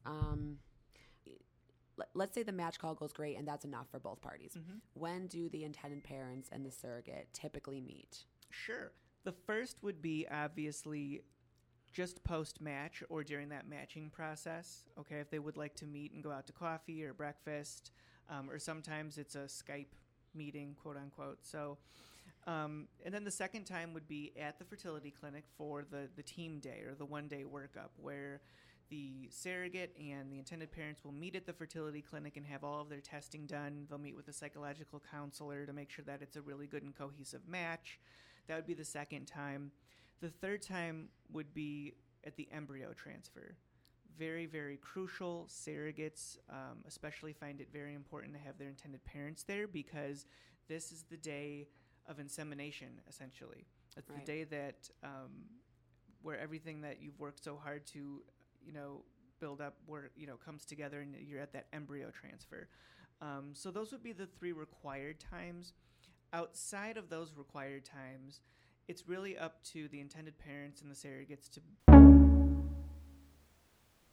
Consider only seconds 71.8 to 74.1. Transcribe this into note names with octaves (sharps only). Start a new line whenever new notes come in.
D2 C#4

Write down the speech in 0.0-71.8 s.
Um, let- let's say the match call goes great and that's enough for both parties. When do the intended parents and the surrogate typically meet? Sure. The first would be obviously just post match or during that matching process. Okay, if they would like to meet and go out to coffee or breakfast, um, or sometimes it's a Skype meeting, quote unquote. So, um, and then the second time would be at the fertility clinic for the, the team day or the one day workup where the surrogate and the intended parents will meet at the fertility clinic and have all of their testing done. They'll meet with a psychological counselor to make sure that it's a really good and cohesive match. That would be the second time. The third time would be at the embryo transfer. Very, very crucial. Surrogates, um, especially, find it very important to have their intended parents there because this is the day of insemination, essentially. It's Right. the day that um, where everything that you've worked so hard to, you know, build up, where you know comes together, and you're at that embryo transfer. Um, so those would be the three required times. Outside of those required times, it's really up to the intended parents and the surrogates to